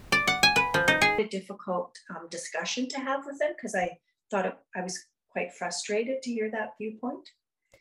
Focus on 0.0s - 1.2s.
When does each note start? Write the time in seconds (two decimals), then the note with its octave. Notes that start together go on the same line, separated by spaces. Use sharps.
0.12 D5
0.27 F#5
0.43 G#5
0.56 B4
0.74 F3
0.88 D#4
1.02 G#4